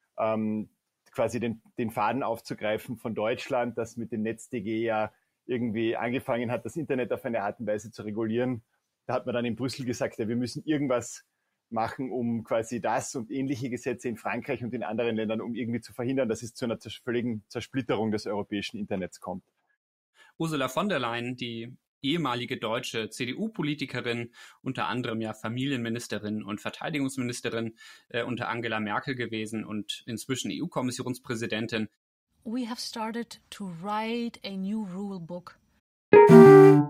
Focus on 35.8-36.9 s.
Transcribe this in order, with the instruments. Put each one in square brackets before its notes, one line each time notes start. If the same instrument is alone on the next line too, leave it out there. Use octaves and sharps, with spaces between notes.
[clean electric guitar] G#4 A#4
[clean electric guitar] E3 A#3 [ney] G4
[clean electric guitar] D3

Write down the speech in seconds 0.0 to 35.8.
ähm, quasi den, den Faden aufzugreifen von Deutschland, das mit dem NetzDG ja irgendwie angefangen hat, das Internet auf eine Art und Weise zu regulieren. Da hat man dann in Brüssel gesagt, ja, wir müssen irgendwas machen, um quasi das und ähnliche Gesetze in Frankreich und in anderen Ländern, um irgendwie zu verhindern, dass es zu einer völligen Zersplitterung des europäischen Internets kommt. Ursula von der Leyen, die ehemalige deutsche CDU-Politikerin, unter anderem ja Familienministerin und Verteidigungsministerin äh, unter Angela Merkel gewesen und inzwischen EU-Kommissionspräsidentin. We have started to write a new rule book